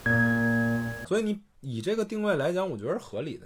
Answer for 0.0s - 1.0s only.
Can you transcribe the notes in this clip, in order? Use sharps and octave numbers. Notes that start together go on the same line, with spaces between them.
A#2 G#6